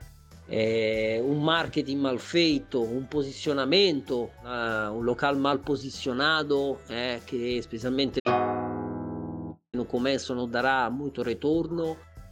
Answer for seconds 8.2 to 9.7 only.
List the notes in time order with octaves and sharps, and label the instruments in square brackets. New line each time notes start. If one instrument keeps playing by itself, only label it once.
[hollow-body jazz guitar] E2 G#2 F#4 D#5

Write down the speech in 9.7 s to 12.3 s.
no começo não dará muito retorno